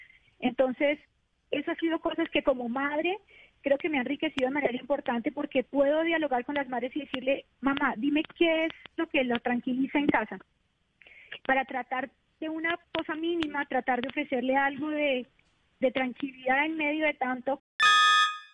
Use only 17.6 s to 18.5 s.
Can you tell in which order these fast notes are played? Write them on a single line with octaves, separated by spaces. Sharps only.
A6 D#6 G#6